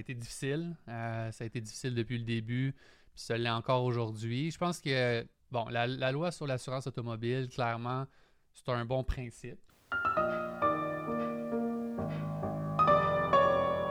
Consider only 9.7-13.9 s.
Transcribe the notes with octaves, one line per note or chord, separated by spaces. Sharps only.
F6
E6
A#1 D#5 D#6
D#3 D5 D6
A#3
A#3
G#1
G#1
D#6
F1 D5 D6
F1 C#5 C#6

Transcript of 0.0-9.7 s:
a été difficile. Euh, ça a été difficile depuis le début, puis ça l'est encore aujourd'hui. Je pense que Bon, la, loi sur l'assurance automobile, clairement, c'est un bon principe.